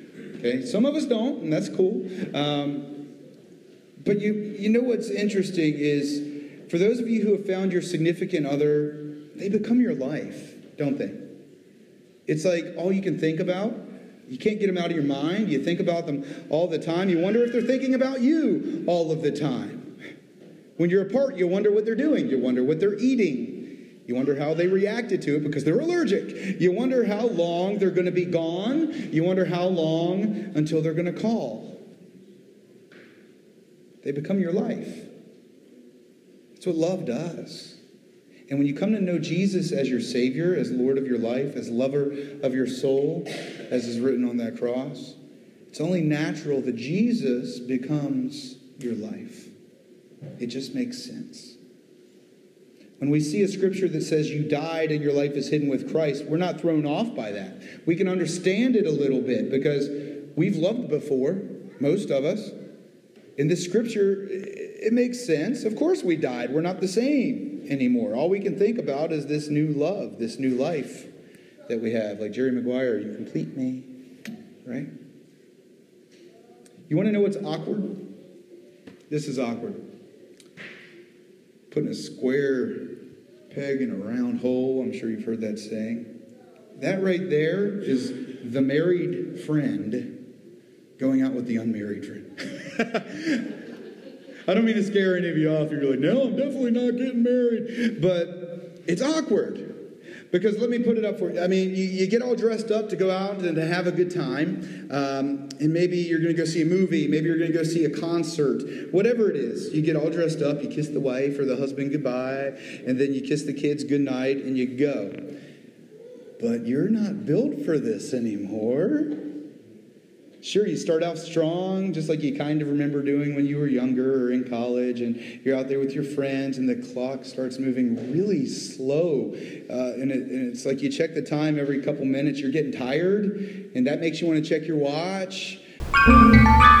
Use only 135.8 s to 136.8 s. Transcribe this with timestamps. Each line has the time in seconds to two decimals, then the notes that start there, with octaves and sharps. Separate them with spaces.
135.94 C#6 F6 G6 D#7
136.06 C#2 A#3 C4 D6
136.21 A3
136.33 D2 B2 B6 C#7
136.46 A5
136.60 D6 D#6 F#6 G#6 A6